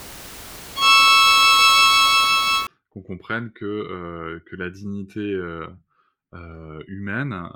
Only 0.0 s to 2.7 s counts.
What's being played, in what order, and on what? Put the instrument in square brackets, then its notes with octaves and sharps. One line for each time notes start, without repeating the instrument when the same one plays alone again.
[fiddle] C#6 E6